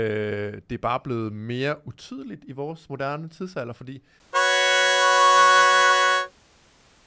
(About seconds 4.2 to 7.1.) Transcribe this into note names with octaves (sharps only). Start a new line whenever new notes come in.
F#4 B4 C#5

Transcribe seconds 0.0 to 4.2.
Øh, det er bare blevet mere utydeligt i vores moderne tidsalder, fordi